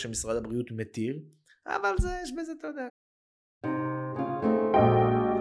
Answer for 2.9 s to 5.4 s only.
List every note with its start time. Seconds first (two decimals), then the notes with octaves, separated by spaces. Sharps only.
3.64 C3 D#4
4.16 C#3 F4 G#4
4.42 A3 C4 D#4
4.74 A#1 G#3 F#4 G4 D#5 G5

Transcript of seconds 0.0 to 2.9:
שמשרד הבריאות מתיר, אבל זה, יש בזה, אתה יודע,